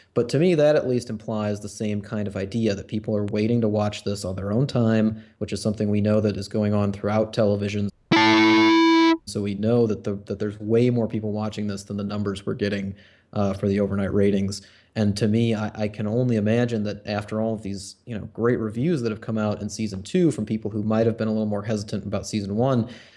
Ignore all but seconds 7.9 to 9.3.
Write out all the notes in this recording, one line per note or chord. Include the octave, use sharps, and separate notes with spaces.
E4 A5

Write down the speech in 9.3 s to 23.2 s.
So we know that the that there's way more people watching this than the numbers we're getting uh, for the overnight ratings. And to me, I, I, can only imagine that after all of these, you know, great reviews that have come out in season two from people who might have been a little more hesitant about season one,